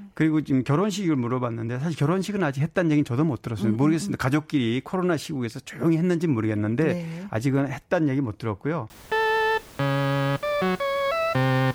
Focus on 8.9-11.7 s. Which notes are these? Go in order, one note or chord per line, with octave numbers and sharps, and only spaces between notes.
A4
C#3
D5
F#3
C#5
E5
C3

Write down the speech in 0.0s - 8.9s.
그리고 지금 결혼식을 물어봤는데 사실 결혼식은 아직 했다는 얘기는 저도 못 들었어요. 음, 모르겠습니다. 가족끼리 코로나 시국에서 조용히 했는지는 모르겠는데 네. 아직은 했다는 얘기 못 들었고요.